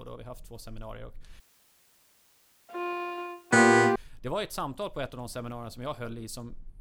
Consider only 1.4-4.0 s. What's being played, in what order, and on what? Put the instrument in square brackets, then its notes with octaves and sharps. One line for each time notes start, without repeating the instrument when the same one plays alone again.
[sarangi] F4
[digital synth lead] A#2 [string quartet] A#3 F4 [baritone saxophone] B3 [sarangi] G4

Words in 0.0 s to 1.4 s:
då har vi haft två seminarier. Och